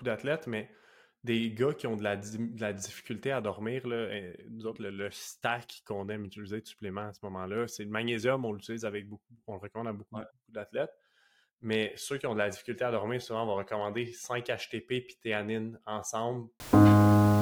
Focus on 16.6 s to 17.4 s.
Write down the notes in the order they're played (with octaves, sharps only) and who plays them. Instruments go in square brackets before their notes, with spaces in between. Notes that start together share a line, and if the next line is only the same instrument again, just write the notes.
[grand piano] G#2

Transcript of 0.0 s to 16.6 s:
d'athlètes, mais des gars qui ont de la, di- de la difficulté à dormir, là, nous autres, le, le stack qu'on aime utiliser de supplément à ce moment-là, c'est le magnésium, on l'utilise avec beaucoup, on le recommande à beaucoup, Ouais. beaucoup d'athlètes. Mais ceux qui ont de la difficulté à dormir, souvent, on va recommander 5 HTP puis théanine ensemble.